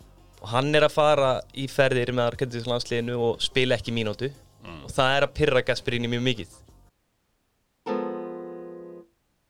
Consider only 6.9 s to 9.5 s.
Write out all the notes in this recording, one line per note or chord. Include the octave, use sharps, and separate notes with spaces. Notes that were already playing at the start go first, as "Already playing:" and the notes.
F3 G#3 B3 A4 A#4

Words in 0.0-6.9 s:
Og hann er að fara í ferðir með argentinsk landsliðinu og spila ekki mínútu. Og það er að pyrra Gasperini mjög mikið